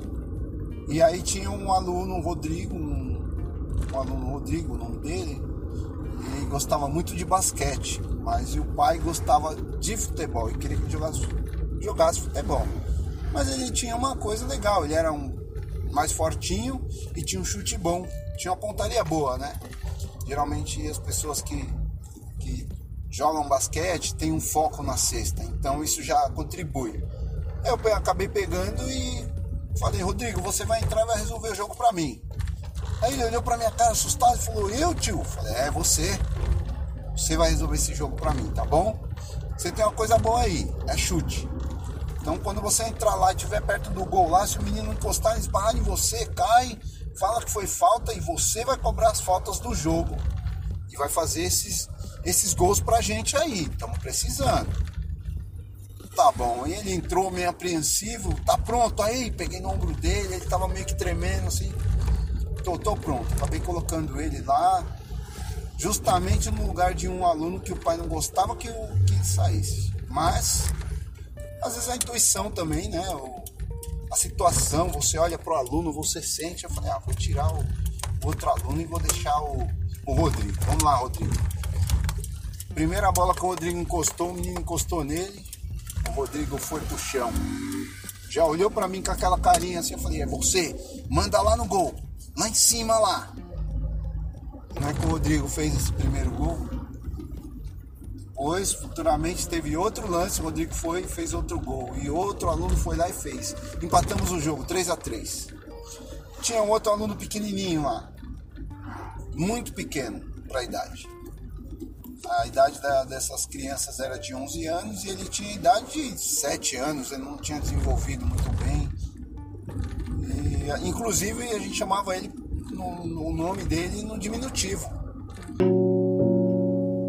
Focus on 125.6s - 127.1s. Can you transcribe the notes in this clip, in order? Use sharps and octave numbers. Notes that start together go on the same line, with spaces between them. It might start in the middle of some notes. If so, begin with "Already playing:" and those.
Already playing: A#2 F#3 C#4 F#4
A#2 F#3 C#4 F#4